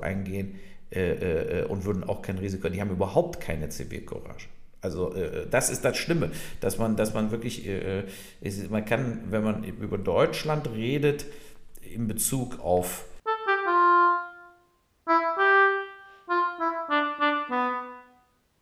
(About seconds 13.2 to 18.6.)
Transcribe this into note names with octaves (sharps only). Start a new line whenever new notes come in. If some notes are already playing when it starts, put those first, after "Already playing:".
A4
G4
F4
E4
G4
F4
E4
D4
D4
B3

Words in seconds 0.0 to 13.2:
eingehen äh, äh, und würden auch kein Risiko, die haben überhaupt keine Zivilcourage. Also äh, das ist das Schlimme, dass man, dass man wirklich, äh, ist, man kann, wenn man über Deutschland redet, in Bezug auf